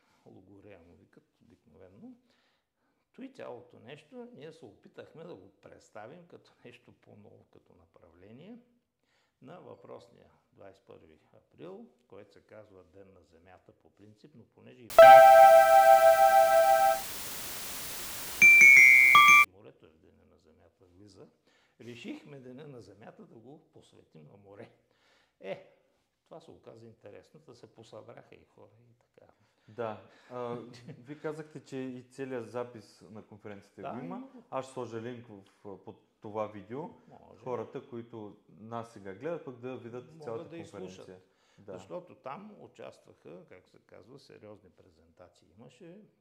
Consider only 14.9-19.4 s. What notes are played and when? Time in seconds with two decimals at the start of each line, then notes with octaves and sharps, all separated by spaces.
14.99 E5 G5
18.42 D7
18.61 C#7
18.77 C7
19.15 D6
19.28 D7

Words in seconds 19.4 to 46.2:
морето е в Деня на Земята влиза, решихме Деня на Земята да го посветим на море. Е, това се оказа интересно, да се посъбраха и хора и така. Да. А, вие казахте, че и целият запис на конференцията Да, го има. Аз ще сложа линк в, под това видео. Може. Хората, които нас сега гледат, пък да видят Могат цялата да конференция. изслушат. Да. Защото там участваха, как се казва, сериозни презентации. Имаше,